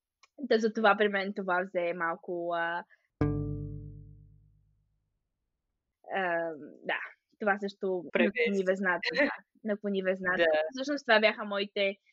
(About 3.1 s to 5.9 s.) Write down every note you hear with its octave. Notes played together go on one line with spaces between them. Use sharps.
G#1 D3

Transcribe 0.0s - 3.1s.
да, за това при мен това взе малко, а,